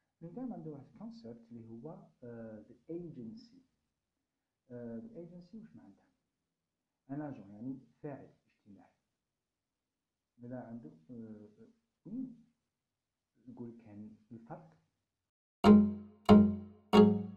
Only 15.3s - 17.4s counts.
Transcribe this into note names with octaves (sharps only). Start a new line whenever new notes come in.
F#2 D#3 G#3
F#2 D#3 G#3
G#2 F#3 C#4 G#4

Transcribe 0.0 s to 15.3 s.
من دائما عنده واحد ال concept اللي هو ال agency ال agency واش معناتها؟ أنا جو يعني فاعل اجتماعي. بدا عنده وين نقول كان الفرق